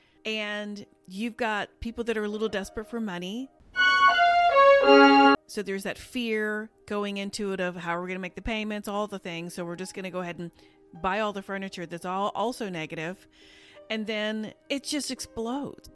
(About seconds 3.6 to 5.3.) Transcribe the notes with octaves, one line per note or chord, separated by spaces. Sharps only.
C#6 F#6
F5
C#5
C#4 G#4 F6